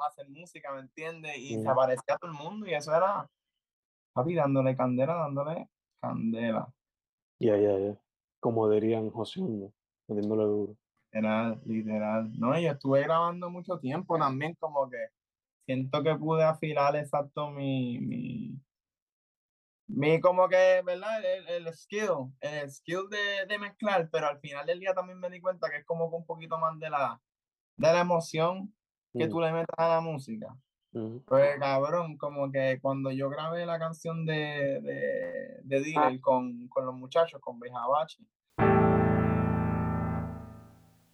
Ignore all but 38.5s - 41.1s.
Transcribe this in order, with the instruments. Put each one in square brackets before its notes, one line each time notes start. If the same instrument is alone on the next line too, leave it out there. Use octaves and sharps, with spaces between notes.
[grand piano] E1 A2 G3 G4 A4